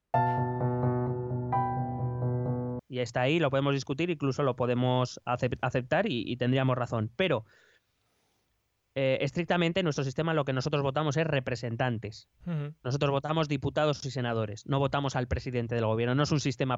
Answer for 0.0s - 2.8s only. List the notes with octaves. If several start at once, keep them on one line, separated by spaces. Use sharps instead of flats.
B2 F5 A5
B2
B2
B2
B2
B2
B2 G5 B5
B2
B2
B2
B2